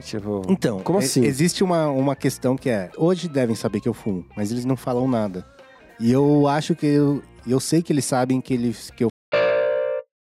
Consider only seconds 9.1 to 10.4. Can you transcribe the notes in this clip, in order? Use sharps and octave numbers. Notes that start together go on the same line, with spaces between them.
A#4 C5 D5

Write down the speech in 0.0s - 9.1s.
Tipo. Então, Como e- assim? Existe uma, uma questão que é: hoje devem saber que eu fumo, mas eles não falam nada. E eu acho que eu- E eu sei que eles sabem que, eles, que eu